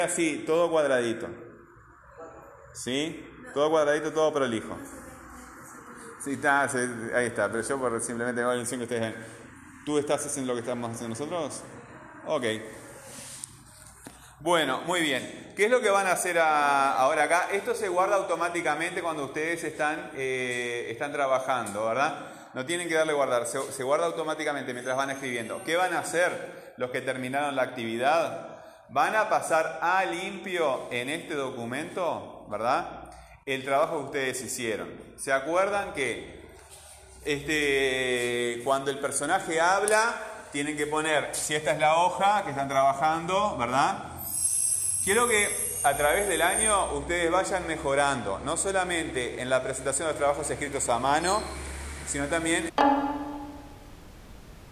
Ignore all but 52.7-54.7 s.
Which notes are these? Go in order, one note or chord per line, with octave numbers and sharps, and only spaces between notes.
C#4 D4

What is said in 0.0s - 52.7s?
así, todo cuadradito. ¿Sí? Todo cuadradito, todo prolijo. Sí, está, ahí está, pero yo por simplemente hago la que ustedes ven. ¿Tú estás haciendo lo que estamos haciendo nosotros? Ok. Bueno, muy bien. ¿Qué es lo que van a hacer ahora acá? Esto se guarda automáticamente cuando ustedes están, eh, están trabajando, ¿verdad? No tienen que darle guardar, se, guarda automáticamente mientras van escribiendo. ¿Qué van a hacer los que terminaron la actividad? Van a pasar a limpio en este documento, ¿verdad? El trabajo que ustedes hicieron. ¿Se acuerdan que este, cuando el personaje habla, tienen que poner, si esta es la hoja que están trabajando, ¿verdad? Quiero que a través del año ustedes vayan mejorando, no solamente en la presentación de los trabajos escritos a mano, sino también